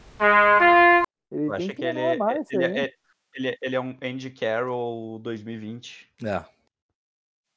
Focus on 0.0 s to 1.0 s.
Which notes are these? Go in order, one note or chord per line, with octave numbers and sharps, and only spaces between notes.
G#3
F4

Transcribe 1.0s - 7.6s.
Ele Eu tem acho que que ele, treinar mais. ele, aí. é, ele, é- ele é um Andy Carroll 2020. É.